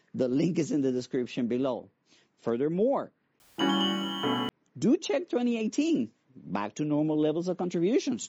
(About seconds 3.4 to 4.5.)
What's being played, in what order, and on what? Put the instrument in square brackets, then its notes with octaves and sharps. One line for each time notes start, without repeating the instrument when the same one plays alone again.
[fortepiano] E3 G3 C#4 F#4 [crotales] F#7
[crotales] G7
F#7
[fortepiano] B2 A3 C#4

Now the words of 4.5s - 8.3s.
do check 2018. Back to normal levels of contributions.